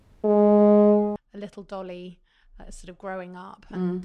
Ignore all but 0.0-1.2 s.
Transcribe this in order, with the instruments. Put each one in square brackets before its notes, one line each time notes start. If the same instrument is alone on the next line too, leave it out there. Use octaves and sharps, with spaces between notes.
[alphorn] G#3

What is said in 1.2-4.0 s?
a little dolly uh, sort of growing up and mm.